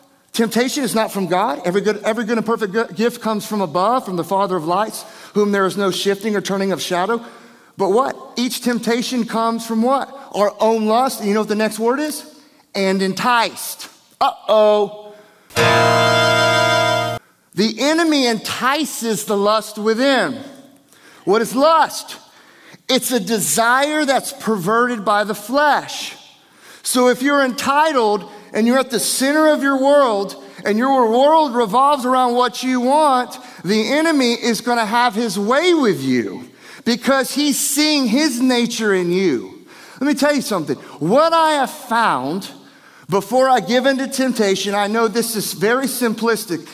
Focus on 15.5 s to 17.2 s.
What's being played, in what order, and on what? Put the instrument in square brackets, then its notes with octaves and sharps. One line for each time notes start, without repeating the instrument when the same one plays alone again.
[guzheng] A#2 F3 [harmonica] D#4 E4 F5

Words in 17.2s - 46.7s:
The enemy entices the lust within. What is lust? It's a desire that's perverted by the flesh. So if you're entitled and you're at the center of your world and your world revolves around what you want, the enemy is going to have his way with you because he's seeing his nature in you. Let me tell you something. What I have found before I give into temptation, I know this is very simplistic.